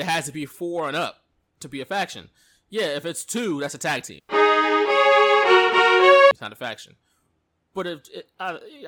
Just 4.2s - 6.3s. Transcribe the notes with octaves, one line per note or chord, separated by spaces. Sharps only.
D#4 G#4
G#4 C#5
F#4 A#4
F#4 A#4
C#5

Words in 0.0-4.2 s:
it has to be four and up to be a faction. Yeah, if it's two, that's a tag team.